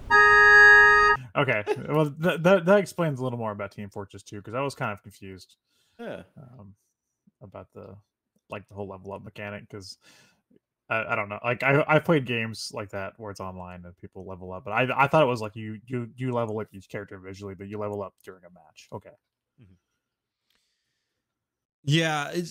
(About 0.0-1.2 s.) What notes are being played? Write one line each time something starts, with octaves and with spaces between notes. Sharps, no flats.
G#4 A#5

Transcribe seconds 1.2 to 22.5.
Okay, well that that that explains a little more about Team Fortress 2 because I was kind of confused. Yeah. um, about the like the whole level up mechanic because I, I don't know like I I played games like that where it's online and people level up but I I thought it was like you you you level up each character visually but you level up during a match okay Yeah,